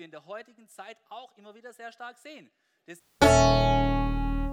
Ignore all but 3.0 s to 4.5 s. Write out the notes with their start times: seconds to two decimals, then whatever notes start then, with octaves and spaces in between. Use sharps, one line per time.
3.22 D#1 C#4 A4 E5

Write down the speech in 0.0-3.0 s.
wir in der heutigen Zeit auch immer wieder sehr stark sehen. Das